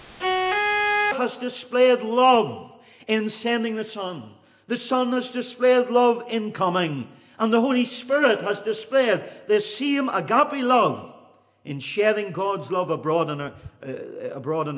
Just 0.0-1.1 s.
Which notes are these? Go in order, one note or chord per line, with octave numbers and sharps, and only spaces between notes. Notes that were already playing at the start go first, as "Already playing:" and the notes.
F#4
G#4